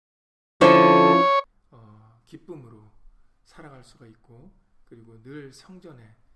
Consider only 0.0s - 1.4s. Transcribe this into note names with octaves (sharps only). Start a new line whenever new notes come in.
D3 F3 C#4 E4 A4 C5 C#5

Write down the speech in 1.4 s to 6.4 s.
어, 기쁨으로 살아갈 수가 있고 그리고 늘 성전에